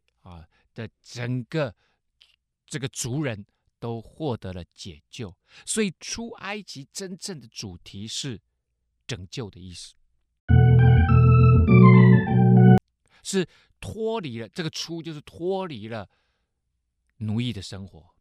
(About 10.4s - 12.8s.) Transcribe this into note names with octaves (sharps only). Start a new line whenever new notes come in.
E2 B2 A3 F#5
G5
F#5
G5
E2 B2 A3 E6
B2 F#3 A3 D6
C6
A5
B5
A5
B2 F#3 A3 G5
F#5